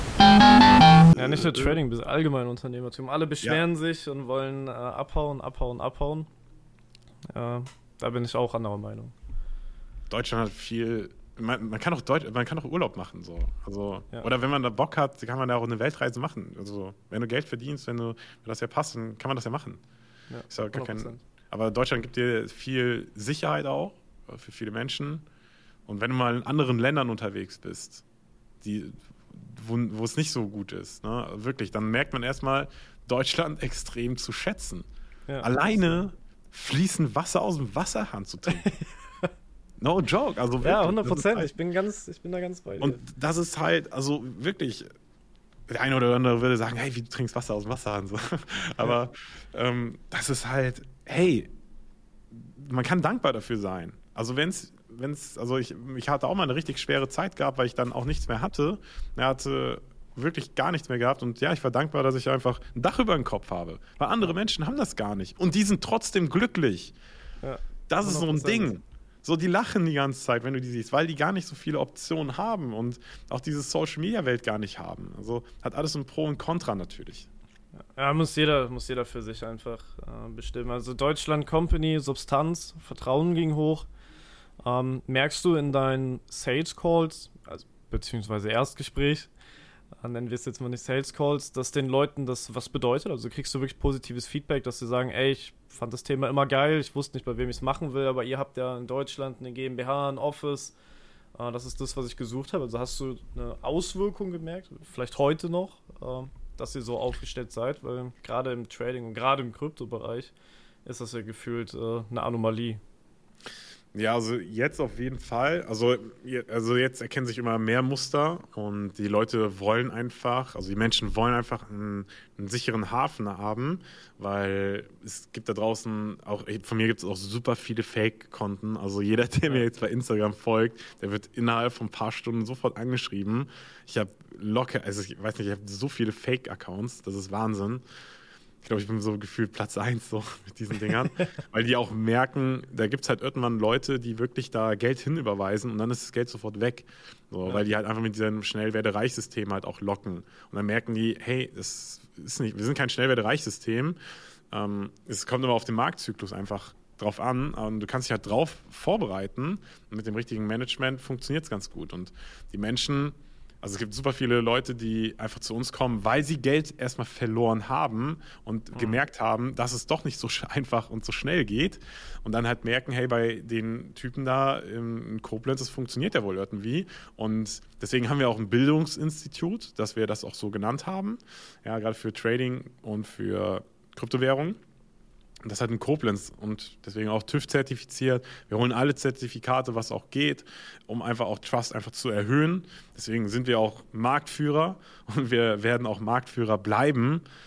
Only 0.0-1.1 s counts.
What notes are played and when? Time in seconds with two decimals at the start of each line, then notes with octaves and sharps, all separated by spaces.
0.20 G#3 G5
0.40 B3 G#5
0.60 G2 A5
0.80 E3 G5